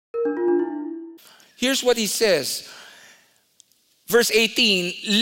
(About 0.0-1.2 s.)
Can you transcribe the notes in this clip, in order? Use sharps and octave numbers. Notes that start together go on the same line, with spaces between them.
A#4
D4
F4
D4
E4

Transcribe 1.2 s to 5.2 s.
Here's what he says. Verse 18